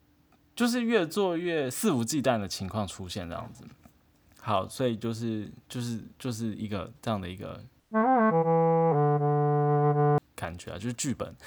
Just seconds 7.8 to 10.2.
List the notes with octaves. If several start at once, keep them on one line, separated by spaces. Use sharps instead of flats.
A3
C4
A3
E3
E3
D3
D3
D3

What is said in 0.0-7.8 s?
就是越做越肆无忌惮的情况出现这样子。好，所以就是就是就是一个这样的一个